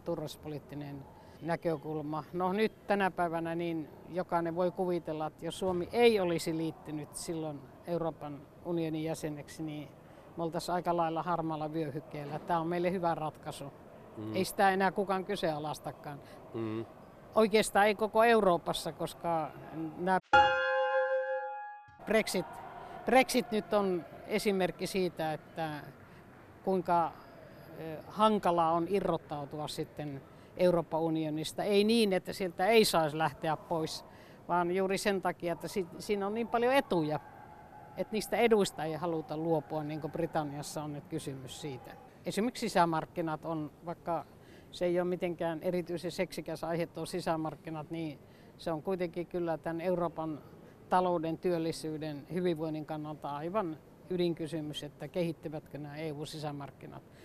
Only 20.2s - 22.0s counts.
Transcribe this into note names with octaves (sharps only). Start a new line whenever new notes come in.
C5 G#5 F6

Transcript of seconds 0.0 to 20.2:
turvallisuuspoliittinen näkökulma. No nyt tänä päivänä niin jokainen voi kuvitella, että jos Suomi ei olisi liittynyt silloin Euroopan unionin jäseneksi, niin me oltaisiin aika lailla harmaalla vyöhykkeellä. Tämä on meille hyvä ratkaisu. Mm. Ei sitä enää kukaan kyseenalaistakaan. Mm. Oikeastaan ei koko Euroopassa, koska nämä